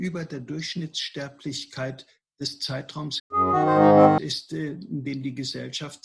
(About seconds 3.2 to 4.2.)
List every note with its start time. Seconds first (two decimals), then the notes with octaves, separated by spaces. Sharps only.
3.33 F#2 G#4
3.46 G#4
3.52 D#3 F#4
3.67 G#2 C5
3.81 D#4
3.91 D#3 C4